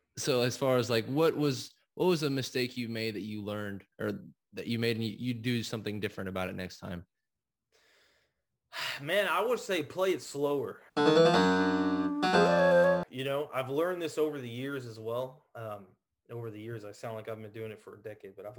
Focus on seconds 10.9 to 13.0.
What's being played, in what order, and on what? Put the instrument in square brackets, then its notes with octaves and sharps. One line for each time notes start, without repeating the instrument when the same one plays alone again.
[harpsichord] D3
D#3
E3
F3
[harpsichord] F#2 F#3 [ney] D4
[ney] C#4
D4
[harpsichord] F#3
[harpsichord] F2 F3 [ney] G#4
[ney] D5
C#5
C5
C#5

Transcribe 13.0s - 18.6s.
You know, I've learned this over the years as well. Um, over the years, I sound like I've been doing it for a decade, but I've